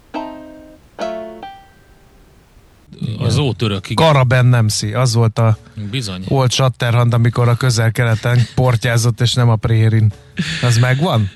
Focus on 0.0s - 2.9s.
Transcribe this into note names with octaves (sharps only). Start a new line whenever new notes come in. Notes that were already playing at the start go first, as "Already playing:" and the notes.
C4 D#4 E5 A5 A#5
F#3 A3 F4 F#4 E5
G4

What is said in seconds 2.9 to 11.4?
Az ótörök, igen. Kara Bennemsi, az volt a Bizony. Old Shatterhand, amikor a közel-keleten portyázott, és nem a prérin. Az megvan?